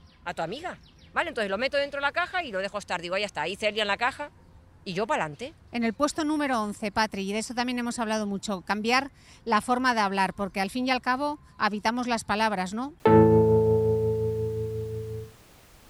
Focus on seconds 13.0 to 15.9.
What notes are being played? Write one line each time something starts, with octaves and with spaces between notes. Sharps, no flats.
E2 A2 A4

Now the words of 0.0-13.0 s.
a tu amiga. ¿Vale? Entonces lo meto dentro de la caja y lo dejo estar. Digo, ahí está, ahí Celia en la caja y yo para adelante. En el puesto número 11, Patri, y de eso también hemos hablado mucho, cambiar la forma de hablar, porque al fin y al cabo habitamos las palabras, ¿no?